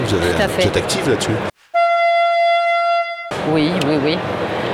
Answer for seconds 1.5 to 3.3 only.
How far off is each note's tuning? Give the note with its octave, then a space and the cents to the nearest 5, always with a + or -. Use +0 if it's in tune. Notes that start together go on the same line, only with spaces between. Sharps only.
F5 -35